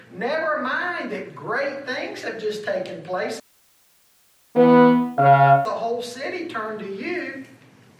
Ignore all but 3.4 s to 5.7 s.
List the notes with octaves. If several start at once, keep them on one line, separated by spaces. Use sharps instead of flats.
E3 B3
C#3 F5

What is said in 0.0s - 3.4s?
Never mind that great things have just taken place.